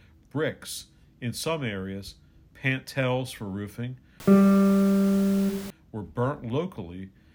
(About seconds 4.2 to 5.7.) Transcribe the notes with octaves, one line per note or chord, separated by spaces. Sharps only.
G3